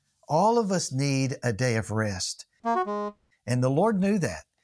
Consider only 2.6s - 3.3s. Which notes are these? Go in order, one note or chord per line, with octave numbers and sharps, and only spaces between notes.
A#3
F#4
G#3